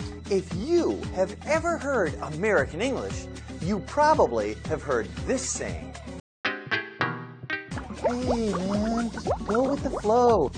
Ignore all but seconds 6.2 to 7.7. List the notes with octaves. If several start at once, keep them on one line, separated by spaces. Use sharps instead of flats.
G#3 C4 D4 F#4 G4 D#5
A3 E4 G4 G#4 G5
B2 D#3 E3 A#3 G4
D#4 G4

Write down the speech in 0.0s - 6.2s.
If you have ever heard American English, you probably have heard this saying.